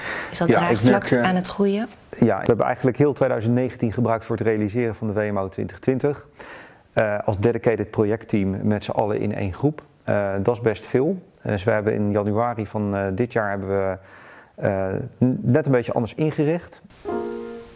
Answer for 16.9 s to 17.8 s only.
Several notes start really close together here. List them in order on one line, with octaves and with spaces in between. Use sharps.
G#4 F4 A#3